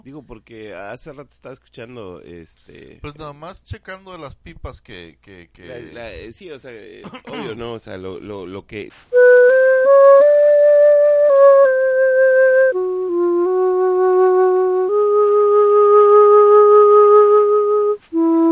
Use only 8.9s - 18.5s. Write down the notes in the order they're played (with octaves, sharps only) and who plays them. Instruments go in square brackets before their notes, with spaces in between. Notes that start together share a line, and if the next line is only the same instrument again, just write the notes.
[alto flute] B4
C5
C#5
D5
C#5
C5
F#4
F4
F#4
G#4
E4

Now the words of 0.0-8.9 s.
Digo, porque hace rato estaba escuchando, este... Pues nada más checando de las pipas que... que, que... la- la- eh, sí, o sea, eh, obvio, ¿no? O sea, lo, lo, lo que...